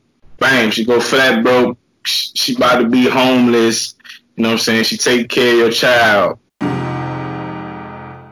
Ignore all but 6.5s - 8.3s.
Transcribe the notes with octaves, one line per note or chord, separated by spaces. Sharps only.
F2 G#2 C3 D#3